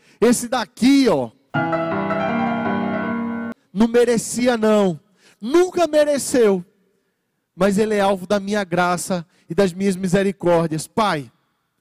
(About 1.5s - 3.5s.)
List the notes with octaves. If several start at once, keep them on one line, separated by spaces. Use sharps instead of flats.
E3 F5 F6
E5 E6
G2
E5 E6
G5
A#3 F5
G5
F5
G2 F5
F5
E5
A#3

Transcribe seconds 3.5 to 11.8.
não merecia não. Nunca mereceu. Mas ele é alvo da minha graça e das minhas misericórdias, Pai.